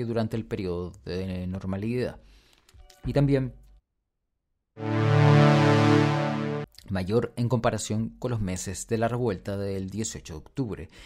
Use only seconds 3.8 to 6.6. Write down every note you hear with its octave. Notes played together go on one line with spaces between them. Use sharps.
A2 D3